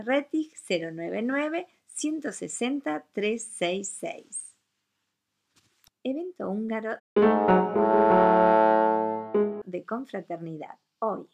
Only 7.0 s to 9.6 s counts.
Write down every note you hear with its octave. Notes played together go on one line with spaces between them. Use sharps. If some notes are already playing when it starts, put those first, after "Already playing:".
G#3
G#2 A3
F#3
A2 G#3
G#3
F#3
G#3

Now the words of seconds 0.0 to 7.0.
Rettig 099 160 366. Evento húngaro